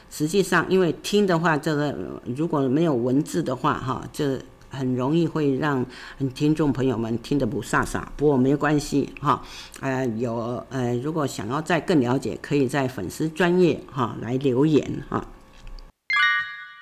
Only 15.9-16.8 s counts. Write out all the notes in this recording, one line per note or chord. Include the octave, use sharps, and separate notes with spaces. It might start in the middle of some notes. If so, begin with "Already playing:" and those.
D6 F#6 G#6 A#6 C7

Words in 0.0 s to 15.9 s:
实际上，因为听的话，这个如果没有文字的话哈，这。很容易会让听众朋友们听得不飒飒，不过没关系哈。呃，有呃，如果想要再更了解，可以在粉丝专业哈来留言哈。